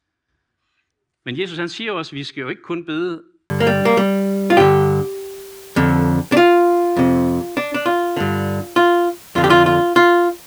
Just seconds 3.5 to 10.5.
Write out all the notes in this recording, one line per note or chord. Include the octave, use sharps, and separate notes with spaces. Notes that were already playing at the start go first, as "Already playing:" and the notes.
Already playing: G2 D3
A#3
G3
A#3
G3
F4
G2 D3 G4
F2 D3
D4
F4
F2 C3
D4
D4
F4
G2 D3
F4
F2 D3 F4
G4
F4
F4
F4